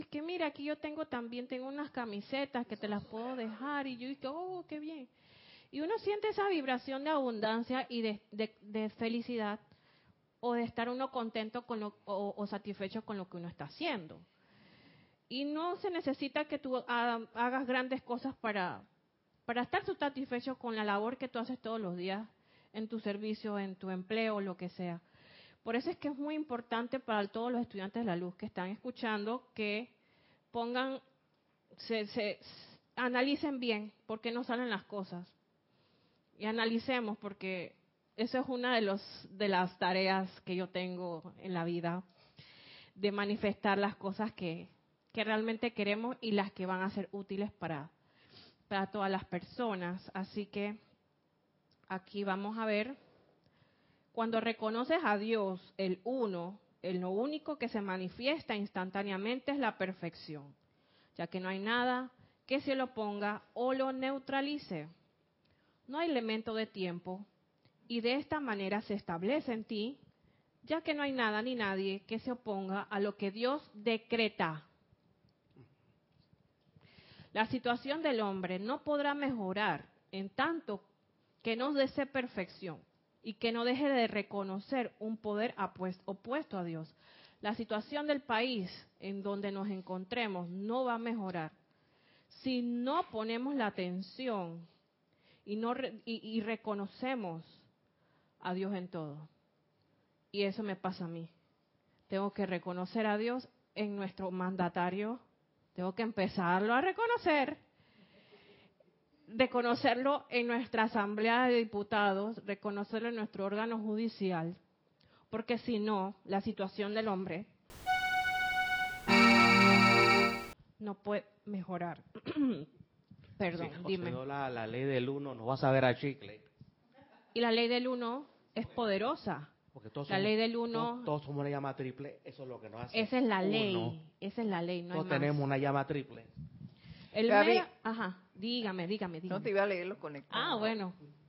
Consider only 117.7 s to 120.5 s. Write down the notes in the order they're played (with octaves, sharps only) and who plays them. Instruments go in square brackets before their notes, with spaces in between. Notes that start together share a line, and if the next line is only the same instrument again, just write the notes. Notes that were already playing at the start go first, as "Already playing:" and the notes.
[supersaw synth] F#5
A#2 G3 A#5 E6 C#7 D7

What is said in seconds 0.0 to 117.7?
Es que mira, aquí yo tengo también, tengo unas camisetas que te las puedo dejar. Y yo dije, oh, qué bien. Y uno siente esa vibración de abundancia y de, de- felicidad o de estar uno contento con lo, o, o satisfecho con lo que uno está haciendo. Y no se necesita que tú ha- hagas grandes cosas para, para estar satisfecho con la labor que tú haces todos los días en tu servicio, en tu empleo, lo que sea. Por eso es que es muy importante para todos los estudiantes de la luz que están escuchando que pongan, se, se- analicen bien por qué no salen las cosas. Y analicemos porque eso es una de, los, de las tareas que yo tengo en la vida, de manifestar las cosas que, que realmente queremos y las que van a ser útiles para, para todas las personas. Así que aquí vamos a ver, cuando reconoces a Dios, el uno, el lo único que se manifiesta instantáneamente es la perfección, ya que no hay nada que se lo ponga o lo neutralice. No hay elemento de tiempo y de esta manera se establece en ti, ya que no hay nada ni nadie que se oponga a lo que Dios decreta. La situación del hombre no podrá mejorar en tanto que no desee perfección y que no deje de reconocer un poder opuesto a Dios. La situación del país en donde nos encontremos no va a mejorar si no ponemos la atención y, no y reconocemos a Dios en todo. Y eso me pasa a mí. Tengo que reconocer a Dios en nuestro mandatario. Tengo que empezarlo a reconocer. Reconocerlo en nuestra Asamblea de Diputados, reconocerlo en nuestro órgano judicial. Porque si no, la situación del hombre